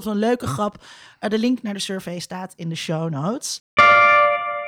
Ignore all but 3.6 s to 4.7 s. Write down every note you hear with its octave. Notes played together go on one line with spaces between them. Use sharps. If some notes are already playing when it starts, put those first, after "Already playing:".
D5 F5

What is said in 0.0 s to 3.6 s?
of een leuke grap, eh, de link naar de survey staat in de show notes.